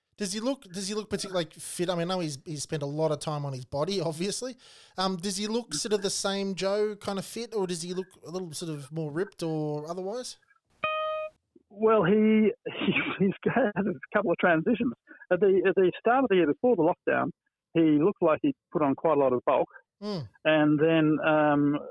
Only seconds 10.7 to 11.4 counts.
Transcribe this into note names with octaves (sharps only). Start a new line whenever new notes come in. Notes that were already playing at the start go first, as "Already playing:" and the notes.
D#5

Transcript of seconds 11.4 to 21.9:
Well, he, he he's had a couple of transitions. At the at the start of the year before the lockdown, he looked like he'd put on quite a lot of bulk, Mm, and then um,